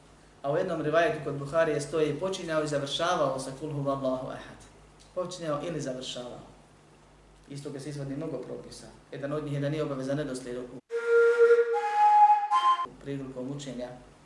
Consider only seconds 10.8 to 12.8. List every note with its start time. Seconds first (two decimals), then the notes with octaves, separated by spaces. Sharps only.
10.91 A#4
11.74 G#5
12.53 C6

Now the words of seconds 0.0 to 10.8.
a u jednom rivajetu kod Buharije stoji, počinjao i završavao sa kulhu vallahu ahad. Počinjao ili završavao iz toga se izvodi mnogo propisa. Jedan od njih je da nije obaveza nedoslijed u